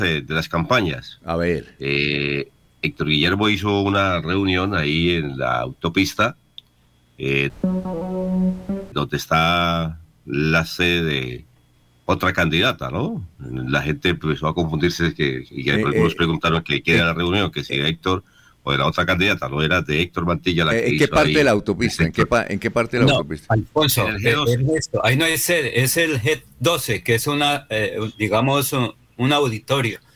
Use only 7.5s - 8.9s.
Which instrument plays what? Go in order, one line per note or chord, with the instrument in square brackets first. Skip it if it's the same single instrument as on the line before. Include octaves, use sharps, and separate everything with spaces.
[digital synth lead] F#3
F#3
E3
F#3
G3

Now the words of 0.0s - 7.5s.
eh, de las campañas. A ver. Eh, Héctor Guillermo hizo una reunión ahí en la autopista, eh,